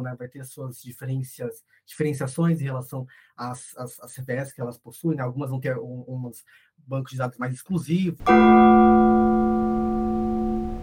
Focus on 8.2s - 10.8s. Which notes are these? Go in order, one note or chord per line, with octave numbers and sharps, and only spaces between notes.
A3 F4 B4 F#5 D6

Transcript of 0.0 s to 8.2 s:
né? Vai ter suas diferenças, diferenciações em relação às, às, às CVEs que elas possuem, né? Algumas vão ter um, umas bancos de dados mais exclusivos,